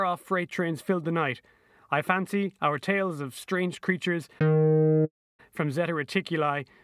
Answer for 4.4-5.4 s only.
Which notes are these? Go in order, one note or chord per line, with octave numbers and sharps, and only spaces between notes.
D#3